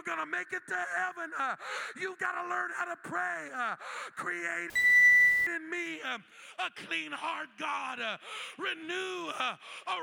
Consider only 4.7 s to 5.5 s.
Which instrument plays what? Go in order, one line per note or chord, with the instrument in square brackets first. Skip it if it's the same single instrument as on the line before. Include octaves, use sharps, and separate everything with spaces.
[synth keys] B6